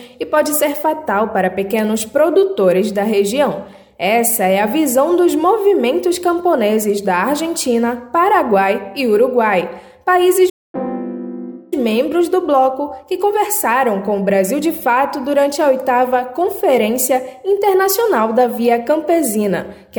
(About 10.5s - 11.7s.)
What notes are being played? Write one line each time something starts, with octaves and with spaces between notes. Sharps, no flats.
G3 B3 C4 E4 F4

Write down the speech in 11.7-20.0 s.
membros do bloco que conversaram com o Brasil de Fato durante a oitava Conferência Internacional da Via Campesina, que